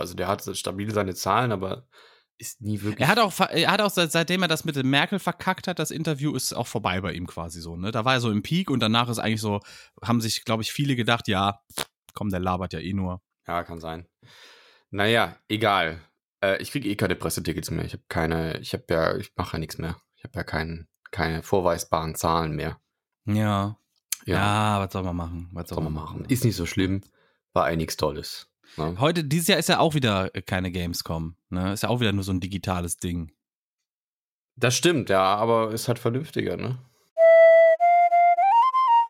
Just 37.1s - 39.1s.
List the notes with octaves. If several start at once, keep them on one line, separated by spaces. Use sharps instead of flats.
E5
F5
F5
F5
G5
A#5
C6
C6
A#5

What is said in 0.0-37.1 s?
Also der hat stabil seine Zahlen, aber ist nie wirklich. Er hat auch, er hat auch seit, seitdem er das mit dem Merkel verkackt hat, das Interview ist auch vorbei bei ihm quasi so, ne? Da war er so im Peak und danach ist eigentlich so, haben sich, glaube ich, viele gedacht, ja, komm, der labert ja eh nur. ja, kann sein. Naja, egal. Äh, ich kriege eh keine Pressetickets mehr. Ich habe keine, ich habe ja, ich mache ja nichts mehr. Ich habe ja kein, keine vorweisbaren Zahlen mehr. Ja. Ja, Ja, was soll man machen? Was soll man machen. Ist nicht so schlimm. War eh nichts Tolles. Ne? Heute, dieses Jahr ist ja auch wieder äh, keine Gamescom, ne? Ist ja auch wieder nur so ein digitales Ding. Das stimmt, ja, aber ist halt vernünftiger, ne?